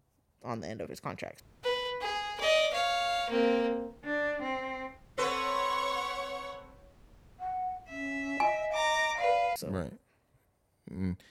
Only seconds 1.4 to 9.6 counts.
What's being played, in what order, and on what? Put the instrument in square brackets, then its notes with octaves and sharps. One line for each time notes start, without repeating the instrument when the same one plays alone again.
[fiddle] B4
G#4
D5 D#5
C#5 F5
A#3 C4
[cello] D4
C4
[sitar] C4 A4 B4 [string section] C#5 F#5 C#6
[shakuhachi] F#5
[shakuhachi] C#4 [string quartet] E5
[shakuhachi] D#5 [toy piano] G#5
[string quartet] A#5 D6
[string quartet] B4 F5 [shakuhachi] D5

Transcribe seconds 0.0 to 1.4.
on the end of his contract.